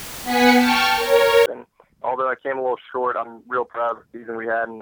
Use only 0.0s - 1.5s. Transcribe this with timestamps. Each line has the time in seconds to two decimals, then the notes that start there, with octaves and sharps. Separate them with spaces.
0.23 B3 F#5 G#5 B6 C#7
0.54 G5 A5 C#6 F6
0.96 A#4 C#5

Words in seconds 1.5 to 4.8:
And although I came a little short, I'm real proud of the season we had, and